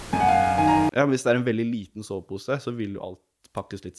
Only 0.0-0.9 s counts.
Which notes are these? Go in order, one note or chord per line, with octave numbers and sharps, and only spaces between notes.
F#2 G#5
F#5
F5 G#5
D#3 G#5
A#5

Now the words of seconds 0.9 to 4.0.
Ja, men Hvis det er en veldig liten sovepose, så vil jo alt pakkes litt